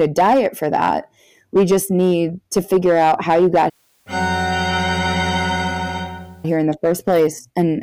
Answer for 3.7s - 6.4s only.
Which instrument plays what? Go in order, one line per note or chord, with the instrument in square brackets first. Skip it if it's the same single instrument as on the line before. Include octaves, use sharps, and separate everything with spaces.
[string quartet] F2 F#3 C4 F#5 A#5 G6